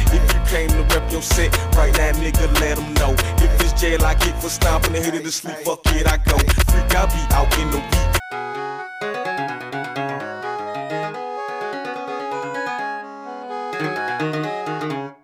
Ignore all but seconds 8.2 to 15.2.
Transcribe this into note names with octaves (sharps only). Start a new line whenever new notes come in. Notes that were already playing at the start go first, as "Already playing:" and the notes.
Already playing: F#5
B2 G#4
C#3 F#4
F#5
G#3 C#5
B3
F#3 G#5
C#3
B2 F#5
B2
C#3 F#5
B2
C#3 C#5
B2
G#2 F#4
B2 G#4
G#2
D#5
C#3
D#3 G#4
G#3
B3 G#4
C#5
B3
G#3 F#4
C#4
B3 C#4
B3
B3 G#4
C#4
C#3 B4
C#3
C#4 G#5
B3
G#3 C#4
C#4
B3
G#4
F#3 G#5
D#3
F#3
G#2 F#4
B2
D#3 D#5
D#3
F#3 G#4
D#3 F#4
D#3
C#3 C#4